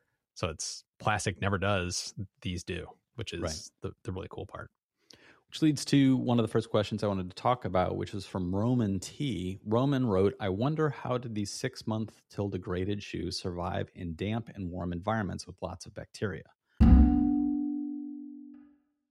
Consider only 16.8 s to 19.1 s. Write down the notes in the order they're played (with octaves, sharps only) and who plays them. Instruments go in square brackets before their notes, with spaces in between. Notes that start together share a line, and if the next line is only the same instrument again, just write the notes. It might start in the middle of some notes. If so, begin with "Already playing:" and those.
[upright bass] B3 D4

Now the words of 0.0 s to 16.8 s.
So it's plastic never does, these do, which is Right. the, the really cool part. Which leads to one of the first questions I wanted to talk about, which is from Roman T. Roman wrote, I wonder how did these six month till degraded shoes survive in damp and warm environments with lots of bacteria,